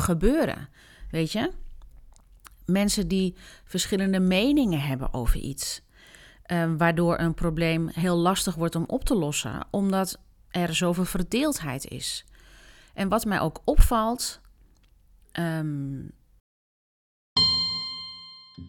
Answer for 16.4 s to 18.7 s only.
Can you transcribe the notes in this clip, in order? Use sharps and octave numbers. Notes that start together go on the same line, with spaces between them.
C6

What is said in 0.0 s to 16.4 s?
gebeuren. Weet je? mensen die verschillende meningen hebben over iets. Uh, waardoor een probleem heel lastig wordt om op te lossen, omdat er zoveel verdeeldheid is. En wat mij ook opvalt, um,